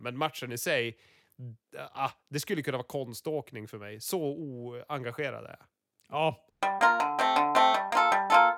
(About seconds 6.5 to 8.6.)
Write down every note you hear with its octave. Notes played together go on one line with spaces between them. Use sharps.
G3
A#3 F4 A#4
D3
A3 C4 G4
D3
A3 C4 G4
G3
A#3 F4 A4
G3
A#3 F4 A4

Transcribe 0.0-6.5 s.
Men matchen i sig, ah, det skulle kunna vara konståkning för mig. Så oengagerad är jag. Ja,